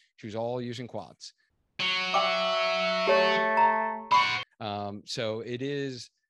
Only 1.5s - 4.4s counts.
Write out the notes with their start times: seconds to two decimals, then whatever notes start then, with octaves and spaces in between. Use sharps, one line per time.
1.80 F#3
2.14 E5 F#5 G5 D6
3.07 A3 G4 C#5
3.57 A#5
4.12 C5 F#5 B5 C#6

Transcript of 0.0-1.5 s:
She was all using quads.